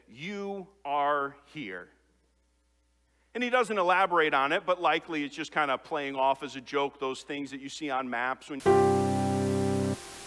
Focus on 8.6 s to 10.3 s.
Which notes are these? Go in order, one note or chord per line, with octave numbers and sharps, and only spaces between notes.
G2 C3 G3 F4 G4